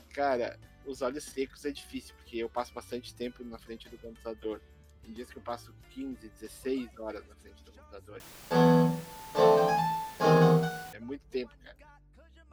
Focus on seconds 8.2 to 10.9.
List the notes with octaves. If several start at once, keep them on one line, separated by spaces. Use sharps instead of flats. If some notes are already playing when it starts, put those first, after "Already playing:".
E2 B2 F#3 B3 A5
D3 F3 A3 C4 A5
G5
G#5
A5
E2 C3 D#3 G#3 C4 G#5
F#5
F#5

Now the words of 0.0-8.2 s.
cara, os olhos secos é difícil, porque eu passo bastante tempo na frente do computador. Tem dias que eu passo 15, 16 horas na frente do computador.